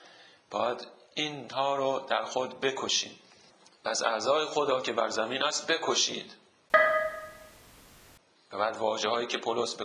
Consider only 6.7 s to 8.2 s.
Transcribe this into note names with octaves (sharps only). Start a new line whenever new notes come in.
D#5 E5 D#6 G#6 B6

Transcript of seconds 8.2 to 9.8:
و بعد واجه هایی که پولس به